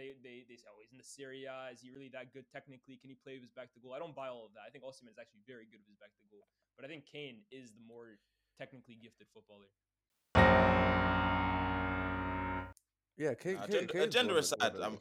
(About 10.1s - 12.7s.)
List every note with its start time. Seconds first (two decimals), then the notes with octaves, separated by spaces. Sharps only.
10.35 A#1 F#2 A#6